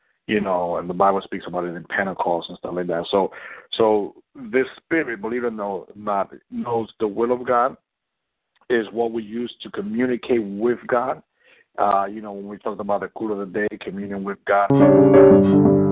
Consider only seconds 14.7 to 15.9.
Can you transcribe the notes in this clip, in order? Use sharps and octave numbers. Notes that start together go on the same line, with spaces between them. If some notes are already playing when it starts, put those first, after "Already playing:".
Already playing: C#3
G3 D4 G4 C#5
C#3
G3 D4 G4 C#5
G2
D3 G3
G2